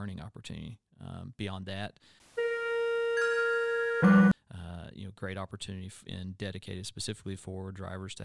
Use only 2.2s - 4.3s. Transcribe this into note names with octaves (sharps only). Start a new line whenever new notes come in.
A#4
F6 G#6
F3 G3 B4 D6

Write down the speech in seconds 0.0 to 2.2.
earning opportunity. Um, beyond that,